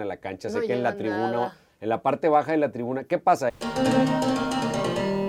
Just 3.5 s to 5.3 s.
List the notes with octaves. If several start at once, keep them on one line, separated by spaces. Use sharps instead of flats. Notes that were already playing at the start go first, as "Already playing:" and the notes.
D#2 A#3
C4
D#3 A#3
C4
D#2 D#4
C4
D#3
A#3
D#2 C4
A#3
D#3 G3
F3
D#2 G3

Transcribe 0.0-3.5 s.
la cancha, No sé que en la tribuna, nada. en la parte baja de la tribuna, ¿qué pasa?